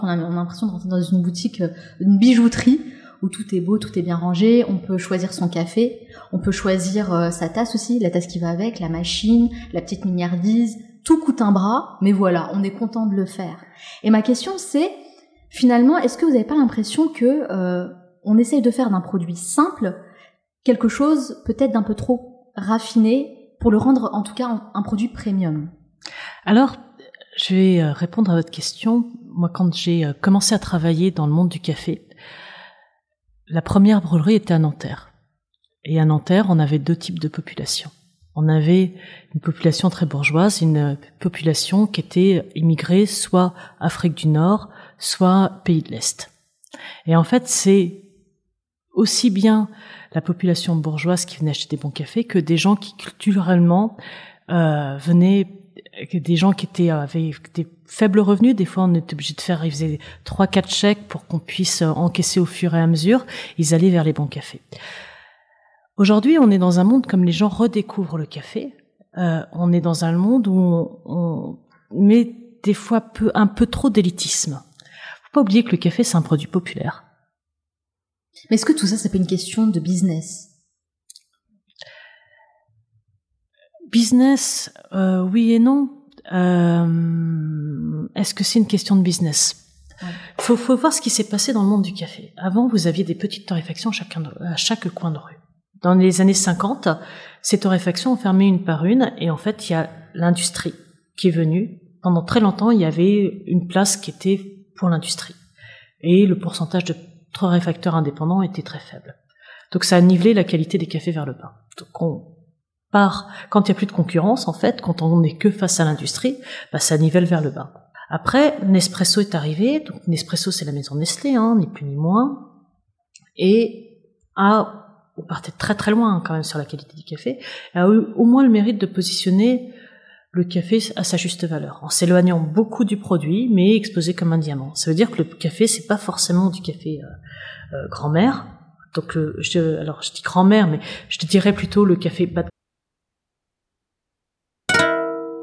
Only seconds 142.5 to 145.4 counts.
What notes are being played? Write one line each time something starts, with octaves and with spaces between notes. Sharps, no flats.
E4 A#4 F#5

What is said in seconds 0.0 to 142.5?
on a, on a l'impression de rentrer dans une boutique, une bijouterie, où tout est beau, tout est bien rangé, on peut choisir son café, on peut choisir sa tasse aussi, la tasse qui va avec, la machine, la petite mignardise, tout coûte un bras, mais voilà, on est content de le faire. Et ma question c'est, finalement, est-ce que vous n'avez pas l'impression que euh, on essaye de faire d'un produit simple quelque chose peut-être d'un peu trop raffiné pour le rendre en tout cas un produit premium? Alors, je vais euh, répondre à votre question. Moi, quand j'ai euh, commencé à travailler dans le monde du café, la première brûlerie était à Nanterre. Et à Nanterre, on avait deux types de population. On avait une population très bourgeoise, une population qui était immigrée soit Afrique du Nord, soit pays de l'Est. Et en fait, c'est aussi bien la population bourgeoise qui venait acheter des bons cafés que des gens qui culturellement euh, venaient, des gens qui étaient avaient des faibles revenus. Des fois, on était obligé de faire, ils faisaient trois, quatre chèques pour qu'on puisse encaisser au fur et à mesure. Ils allaient vers les bons cafés. Aujourd'hui, on est dans un monde comme les gens redécouvrent le café. Euh, on est dans un monde où on, on met des fois peu, un peu trop d'élitisme. Faut pas oublier que le café c'est un produit populaire. Mais est-ce que tout ça, c'est pas une question de business? Business, euh, oui et non. Euh, est-ce que c'est une question de business? Il faut, faut, voir ce qui s'est passé dans le monde du café. Avant, vous aviez des petites torréfactions chacun, à chaque coin de rue. Dans les années 50, ces torréfactions ont fermé une par une et en fait, il y a l'industrie qui est venue. Pendant très longtemps, il y avait une place qui était pour l'industrie. Et le pourcentage de torréfacteurs indépendants était très faible. Donc ça a nivelé la qualité des cafés vers le bas. Donc on part, quand il n'y a plus de concurrence, en fait, quand on n'est que face à l'industrie, bah, ça nivelle vers le bas. Après, Nespresso est arrivé, donc Nespresso c'est la maison Nestlé, hein, ni plus ni moins, et a on partait très très loin quand même sur la qualité du café, a eu au moins le mérite de positionner le café à sa juste valeur, en s'éloignant beaucoup du produit, mais exposé comme un diamant. Ça veut dire que le café, c'est pas forcément du café euh, euh, grand-mère. Donc, je, alors je dis grand-mère, mais je te dirais plutôt le café bas de